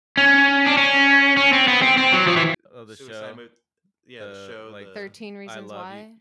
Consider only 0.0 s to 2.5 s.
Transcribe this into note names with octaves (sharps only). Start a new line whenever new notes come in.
C#4
D4
C#4
C#4
C4
B3
C4
C4
F#3
F3
E3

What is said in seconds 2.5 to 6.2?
Oh, the suicide show? Movie? Yeah, the The, show. like, the Thirteen I Reasons love Why.